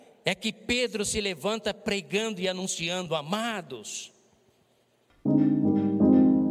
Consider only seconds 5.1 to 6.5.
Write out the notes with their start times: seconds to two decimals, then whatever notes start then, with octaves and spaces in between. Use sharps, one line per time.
5.25 D3 G#3 C4 D#4
5.63 G#2 G3 A#3
6.00 F2 D#3 G#3 C4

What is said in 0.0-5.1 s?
é que Pedro se levanta pregando e anunciando, amados